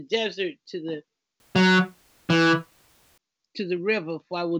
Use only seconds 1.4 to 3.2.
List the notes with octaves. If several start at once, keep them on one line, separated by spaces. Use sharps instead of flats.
F#3
E3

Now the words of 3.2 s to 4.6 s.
to the river, for I will